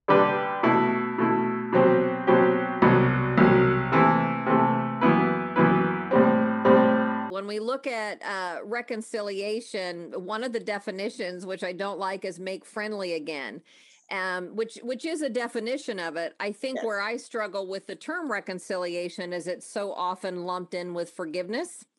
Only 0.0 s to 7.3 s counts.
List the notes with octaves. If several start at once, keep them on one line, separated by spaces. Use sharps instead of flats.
D3 G3 D4 G4 B4
B2 A3 E4
B2 A3 E4
B2 F#3 C4 G4
B2 F#3 C4 G4
C2 B2 F#3
C2 B2 F#3
C3 E3 A3
C3 E3 A3
F#2 E3 B3 E4 B4
F#2 E3 B3 E4 B4
A2 G3 C4
A2 G3 C4